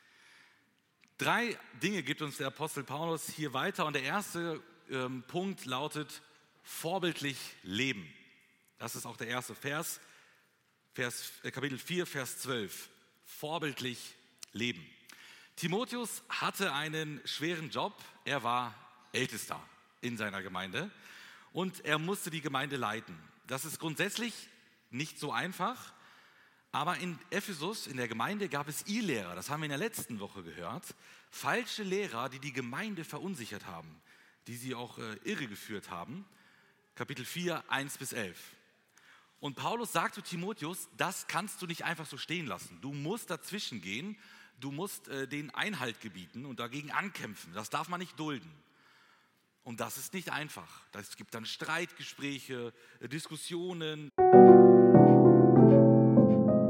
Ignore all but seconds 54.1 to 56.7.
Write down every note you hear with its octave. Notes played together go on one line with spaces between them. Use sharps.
F#4
B2 G3 B3 F#4
F4
C3 E3 G#3 B3 D4 F#4
F4
F#4
C3 E3 A3 G4
C#5
G#2 F3 A3 C4 C5
D#5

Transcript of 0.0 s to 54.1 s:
Drei Dinge gibt uns der Apostel Paulus hier weiter und der erste ähm, Punkt lautet vorbildlich leben. Das ist auch der erste Vers, Vers äh, Kapitel 4, Vers 12 vorbildlich leben. Timotheus hatte einen schweren Job. Er war Ältester in seiner Gemeinde und er musste die Gemeinde leiten. Das ist grundsätzlich nicht so einfach, aber in Ephesus, in der Gemeinde, gab es Irrlehrer, das haben wir in der letzten Woche gehört, falsche Lehrer, die die Gemeinde verunsichert haben, die sie auch äh, irregeführt haben. Kapitel 4, 1 bis 11. Und Paulus sagt zu Timotheus, das kannst du nicht einfach so stehen lassen. Du musst dazwischen gehen, du musst äh, den Einhalt gebieten und dagegen ankämpfen. Das darf man nicht dulden. Und das ist nicht einfach. Es gibt dann Streitgespräche, äh, Diskussionen.